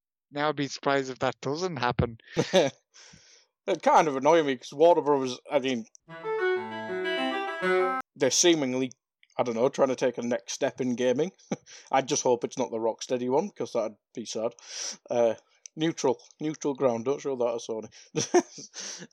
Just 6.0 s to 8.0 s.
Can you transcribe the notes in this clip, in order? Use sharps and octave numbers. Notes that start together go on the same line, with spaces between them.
E3
A4
F#4
A2
E4
F#3
E4
C4
G4
E4
F#3
C4